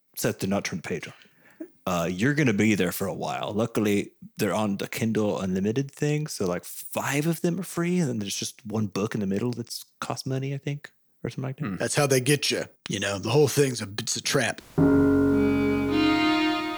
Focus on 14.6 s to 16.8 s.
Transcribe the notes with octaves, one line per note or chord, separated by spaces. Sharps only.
F#1
G#3
D#4 F4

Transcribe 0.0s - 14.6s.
Seth did not turn the page on, uh, you're going to be there for a while. Luckily, they're on the Kindle Unlimited thing, so like five of them are free, and then there's just one book in the middle that's cost money, I think, or something like that. That's how they get you. You know, the whole thing's a it's a trap.